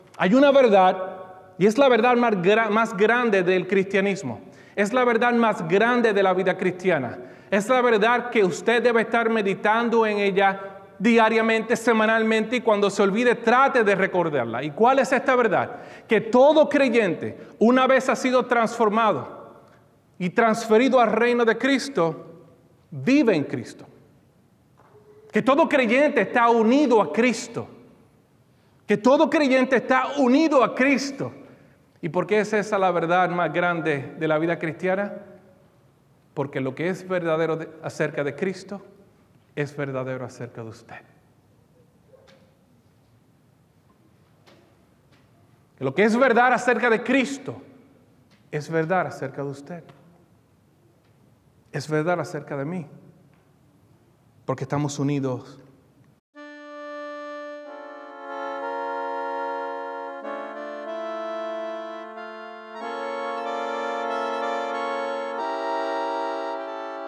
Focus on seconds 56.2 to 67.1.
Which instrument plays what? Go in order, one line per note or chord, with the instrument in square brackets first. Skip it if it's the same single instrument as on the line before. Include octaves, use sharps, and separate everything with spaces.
[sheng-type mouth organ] D4 D5
C#4 F4 A4
A4
A#4
A3 C#4 D4 F4 C#5
D4 D5
E4 E5
F4 F5
A#5
A#3 C#4 F4 A4 C#5 C#6
E6
D5 D6
E5 E6
E6
D5 D6
C#5 C#6
C#4 E4 G4 A#4 A#5
G5
A4 A5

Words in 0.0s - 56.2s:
Hay una verdad y es la verdad más, más grande del cristianismo. Es la verdad más grande de la vida cristiana. Es la verdad que usted debe estar meditando en ella diariamente, semanalmente y cuando se olvide trate de recordarla. ¿Y cuál es esta verdad? Que todo creyente, una vez ha sido transformado y transferido al reino de Cristo, vive en Cristo. Que todo creyente está unido a Cristo. Que todo creyente está unido a Cristo. ¿Y por qué es esa la verdad más grande de la vida cristiana? Porque lo que es verdadero acerca de Cristo es verdadero acerca de usted. Lo que es verdad acerca de Cristo es verdad acerca de usted. Es verdad acerca de mí. Porque estamos unidos